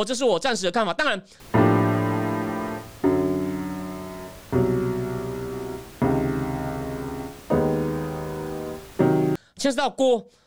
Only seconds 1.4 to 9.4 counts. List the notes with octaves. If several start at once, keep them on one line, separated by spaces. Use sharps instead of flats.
A2 F3 A#3 D4 G4
F#2 D3 F#3
C2 B2 F#3
C#2 C3 D#3
D#2 D#3 G#3 B3 D#4
C3 D#3 F#3